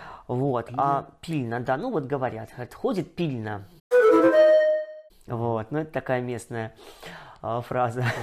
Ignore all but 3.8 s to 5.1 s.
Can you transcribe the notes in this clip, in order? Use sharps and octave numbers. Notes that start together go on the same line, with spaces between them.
B4
A4
E4
C5
D#5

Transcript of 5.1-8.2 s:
вот, ну это такая местная а, фраза.